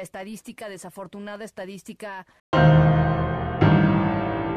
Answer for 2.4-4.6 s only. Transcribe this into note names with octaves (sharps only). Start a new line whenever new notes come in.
E1 D#2 D#3 C5
A1 G2 D#3